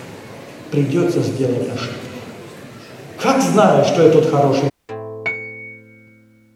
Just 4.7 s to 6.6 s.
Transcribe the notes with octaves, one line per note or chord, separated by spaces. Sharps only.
A2 C4
C#7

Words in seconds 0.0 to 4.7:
придется сделать ошибку. Как знаю, что я тот хороший